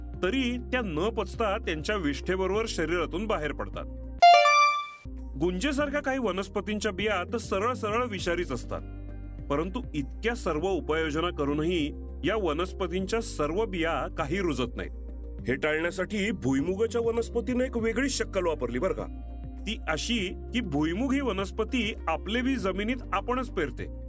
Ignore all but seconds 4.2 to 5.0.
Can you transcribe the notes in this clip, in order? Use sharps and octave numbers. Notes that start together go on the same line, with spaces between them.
F5
D5
D6